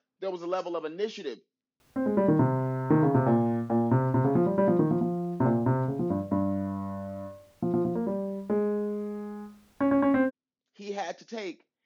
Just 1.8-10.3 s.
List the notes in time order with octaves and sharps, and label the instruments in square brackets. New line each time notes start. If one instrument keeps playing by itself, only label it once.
[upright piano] C4
G#3
G3
D#3
C3
D#3
C#3
C3
A#2
A#2
C3
C3
C#3
F3
G3
G3
F3
D#3
F3
F3
C3
A#2
C3
C#3
F3
G2
G2
F3
F3
F3
A#3
G3
G#3
C#4
C#4
C#4
C4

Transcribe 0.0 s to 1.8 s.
there was a level of initiative